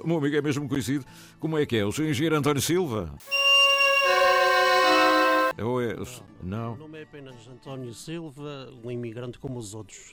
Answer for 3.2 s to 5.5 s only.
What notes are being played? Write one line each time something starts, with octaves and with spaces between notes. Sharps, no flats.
C#5 F7
F#4 C5
D#4 E5